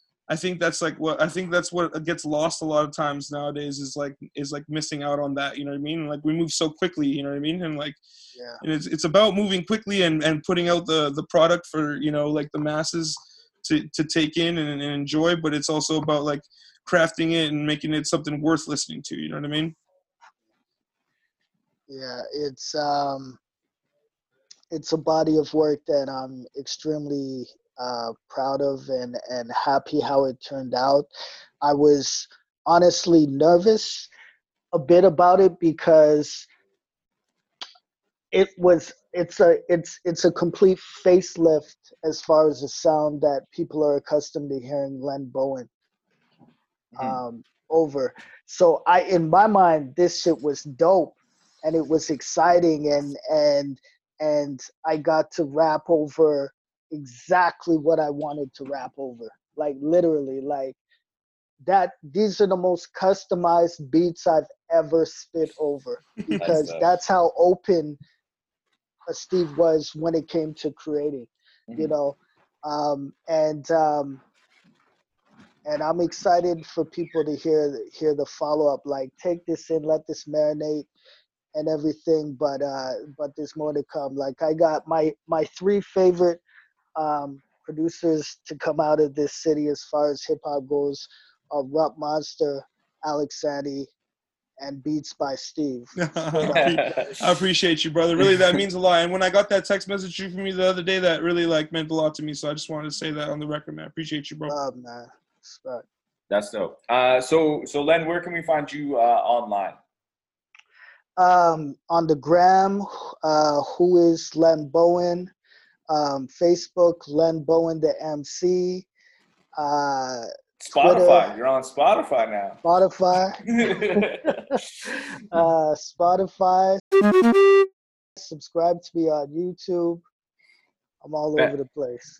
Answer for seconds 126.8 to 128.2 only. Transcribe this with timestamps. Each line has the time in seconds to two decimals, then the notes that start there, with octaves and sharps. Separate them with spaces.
126.92 G4
127.03 G#3
127.13 F#4
127.23 A#3
127.33 G4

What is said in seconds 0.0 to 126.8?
I think that's like what I think that's what gets lost a lot of times nowadays is like is like missing out on that. You know what I mean? Like we move so quickly. You know what I mean? And like Yeah. and it's it's about moving quickly and and putting out the the product for you know like the masses to to take in and, and enjoy. But it's also about like crafting it and making it something worth listening to. You know what I mean? Yeah, it's um, it's a body of work that I'm extremely uh, proud of and and happy how it turned out. I was honestly nervous a bit about it because it was it's a it's it's a complete facelift as far as the sound that people are accustomed to hearing Len Bowen Mhm. um, over. So I, in my mind, this shit was dope, and it was exciting, and and and I got to rap over exactly what I wanted to rap over, like literally, like that. These are the most customized beats I've ever spit over because that's how open Steve was when it came to creating you Mhm. know um and um and i'm excited for people to hear hear the follow-up like take this in let this marinate and everything but uh but there's more to come like i got my my three favorite um producers to come out of this city as far as hip-hop goes are Rup monster alex Sannie, and beats by steve I appreciate you, brother. Really, that means a lot. And when I got that text message from you the other day, that really like meant a lot to me. So I just wanted to say that on the record, man. I appreciate you, bro. love man That's dope. Uh, so so Len, where can we find you uh, online? Um, on the gram, uh, who is Len Bowen? Um, Facebook, Len Bowen, the MC. Uh, Spotify. You're on Spotify now. Spotify, uh, Spotify.